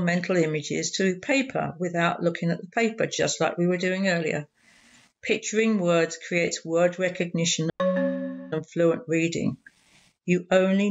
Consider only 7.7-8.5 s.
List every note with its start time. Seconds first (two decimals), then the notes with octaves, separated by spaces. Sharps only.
7.80 F#3 C#5
7.96 C4 C#5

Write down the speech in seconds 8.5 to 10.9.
and fluent reading. You only